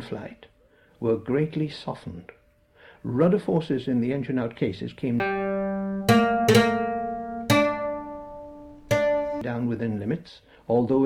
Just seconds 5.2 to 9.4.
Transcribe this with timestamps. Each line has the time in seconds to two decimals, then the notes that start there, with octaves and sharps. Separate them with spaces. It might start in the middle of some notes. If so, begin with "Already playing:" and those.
Already playing: G3
6.09 A#3
6.49 A3
6.55 A#3
7.50 D4
8.91 D4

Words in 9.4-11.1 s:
down within limits although